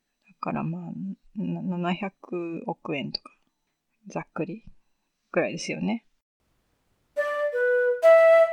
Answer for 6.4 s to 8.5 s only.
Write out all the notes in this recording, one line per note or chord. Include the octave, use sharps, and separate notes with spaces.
D5
B4
E5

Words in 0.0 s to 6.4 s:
からまあ、な700 億円とか、ざっくりぐらいですよね。